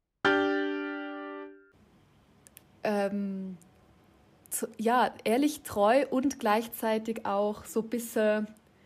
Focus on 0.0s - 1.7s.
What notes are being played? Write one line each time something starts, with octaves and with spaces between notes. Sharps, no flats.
D4 G4 F6 G6 A6 G7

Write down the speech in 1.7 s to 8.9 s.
ähm, zu, ja, ehrlich treu und gleichzeitig auch so ein bisschen